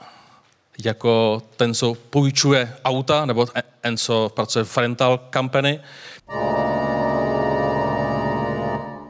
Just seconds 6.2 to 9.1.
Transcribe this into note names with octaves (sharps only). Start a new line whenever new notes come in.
D2 A#2 C#3 G#3 D5 A#5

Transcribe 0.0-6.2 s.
jako ten, co půjčuje auta, nebo ten, co pracuje v rental company.